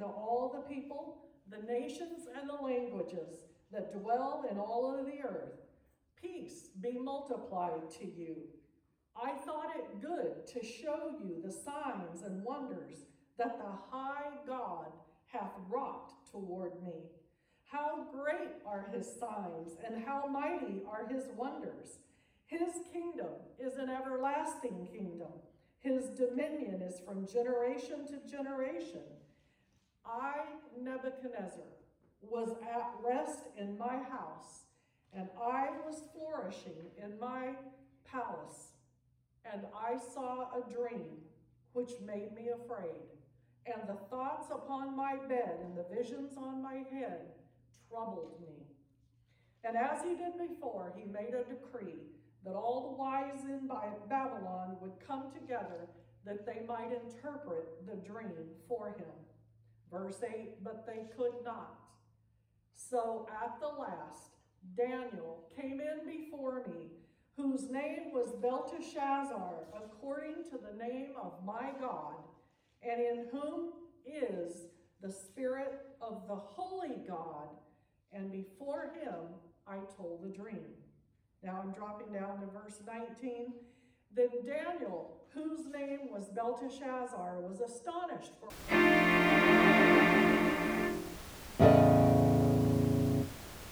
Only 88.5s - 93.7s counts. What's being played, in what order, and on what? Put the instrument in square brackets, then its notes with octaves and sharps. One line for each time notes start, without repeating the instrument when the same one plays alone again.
[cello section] F3 A3 D4 D#4 F4 G4
[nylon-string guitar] E2 A2 C#3 A4 D5 D#5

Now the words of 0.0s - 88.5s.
all the people, the nations, and the languages that dwell in all of the earth, peace be multiplied to you. I thought it good to show you the signs and wonders that the high God hath wrought toward me. How great are his signs, and how mighty are his wonders. His kingdom is an everlasting kingdom. His dominion is from generation to generation. I, Nebuchadnezzar, was at rest in my house, and I was flourishing in my palace, and I saw a dream which made me afraid, and the thoughts upon my bed and the visions on my head troubled me. And as he did before, he made a decree that all the wise in Babylon would come together that they might interpret the dream for him. Verse 8, but they could not. So at the last, Daniel came in before me, whose name was Belteshazzar, according to the name of my God, and in whom is the Spirit of the Holy God, and before him I told the dream. Now I'm dropping down to verse 19. Then Daniel, whose name was Belteshazzar, was astonished for